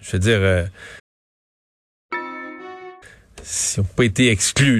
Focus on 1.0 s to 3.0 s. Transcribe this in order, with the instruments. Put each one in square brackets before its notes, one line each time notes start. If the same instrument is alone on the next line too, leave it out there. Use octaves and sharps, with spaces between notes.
[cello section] C4 D#4 [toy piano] F4 [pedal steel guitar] E6 [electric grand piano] A6 C#7
[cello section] F#4